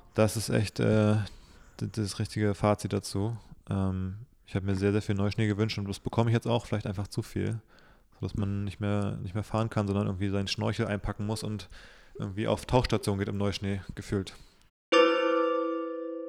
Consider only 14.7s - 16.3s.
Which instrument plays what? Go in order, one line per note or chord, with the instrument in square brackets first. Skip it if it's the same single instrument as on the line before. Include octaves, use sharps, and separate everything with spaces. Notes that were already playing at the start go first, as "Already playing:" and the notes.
[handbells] E4 B4 C5 D6 A6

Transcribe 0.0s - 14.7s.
das ist echt äh, das richtige Fazit dazu. Ähm, ich habe mir sehr, sehr viel Neuschnee gewünscht und das bekomme ich jetzt auch, vielleicht einfach zu viel, sodass man nicht mehr, nicht mehr fahren kann, sondern irgendwie seinen Schnorchel einpacken muss und irgendwie auf Tauchstation geht im Neuschnee gefühlt.